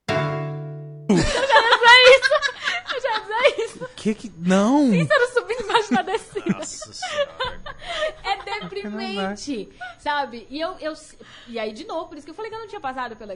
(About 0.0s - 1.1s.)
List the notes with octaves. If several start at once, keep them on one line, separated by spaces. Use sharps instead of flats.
D3 E4 F#4 E5 F5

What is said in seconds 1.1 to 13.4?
Eu já ia dizer isso. Que que. Não! Isso era subindo embaixo da descida. Nossa senhora. É deprimente, sabe? E eu, eu e aí de novo, por isso que eu falei que eu não tinha passado pela